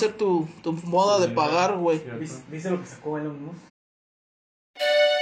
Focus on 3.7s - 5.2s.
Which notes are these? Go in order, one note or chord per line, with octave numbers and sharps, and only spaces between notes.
D5 F#5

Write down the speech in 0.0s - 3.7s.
ser tu, tu moda de pagar, güey. ¿Viste, lo que sacó Elon Musk?